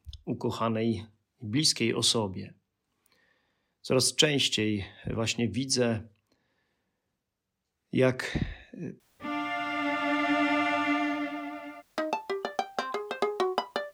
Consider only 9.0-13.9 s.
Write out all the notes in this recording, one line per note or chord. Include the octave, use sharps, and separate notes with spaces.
D4 F5
D#4
A5
G4
D5
G5
C4
G#4
C5
G#4
F#4
B5
D5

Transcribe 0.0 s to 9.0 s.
ukochanej bliskiej osobie. Coraz częściej właśnie widzę, jak e,